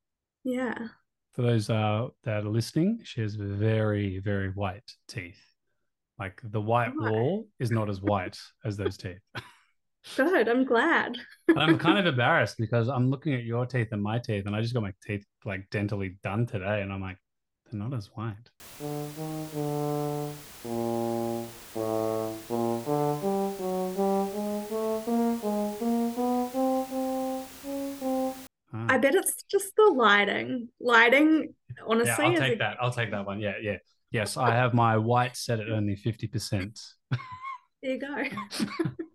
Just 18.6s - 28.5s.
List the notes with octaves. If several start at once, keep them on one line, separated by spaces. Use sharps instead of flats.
D3
D#3
D3
A#2
A2
A#2
D3
G3
F#3
G3
G#3
A3
A#3
G#3
A#3
B3
C4
C4
C#4
C4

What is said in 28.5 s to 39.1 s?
Oh. I bet it's just the lighting. Lighting, honestly. Yeah, I'll take a... that. I'll take that one. Yeah, yeah. Yes, I have my white set at only 50%. There you go.